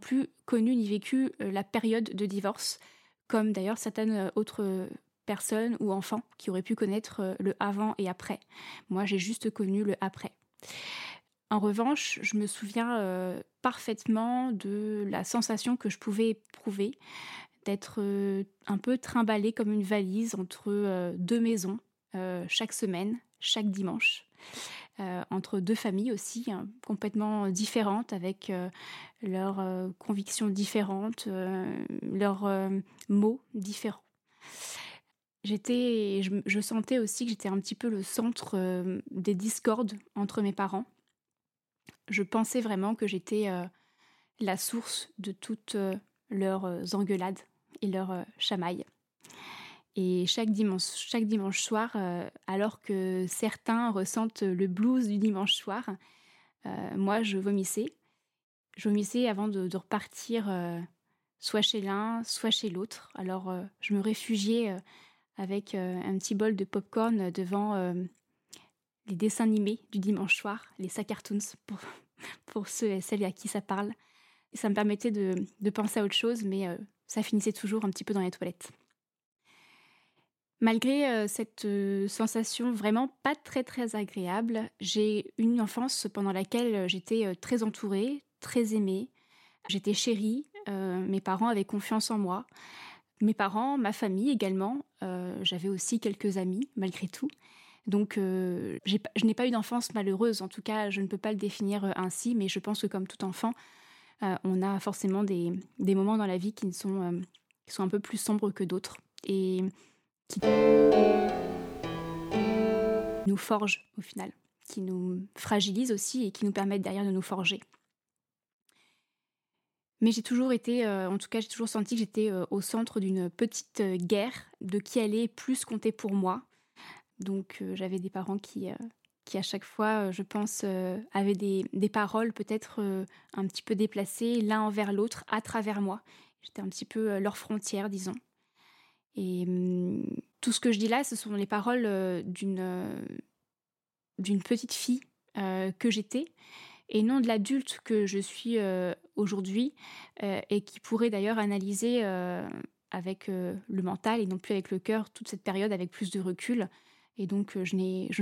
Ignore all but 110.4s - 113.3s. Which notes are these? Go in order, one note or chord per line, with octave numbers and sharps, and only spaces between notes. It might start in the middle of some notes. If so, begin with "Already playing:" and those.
D3 A3 D4 C5
G#3 C4 F#4
F2
E3
G3 A3 E4